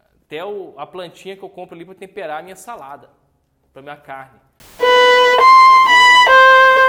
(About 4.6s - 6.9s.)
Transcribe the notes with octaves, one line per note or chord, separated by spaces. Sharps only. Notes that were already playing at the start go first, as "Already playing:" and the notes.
B4
C6
B5
C5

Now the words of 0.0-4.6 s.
até o, a plantinha que eu compro ali para temperar a minha salada, para minha carne.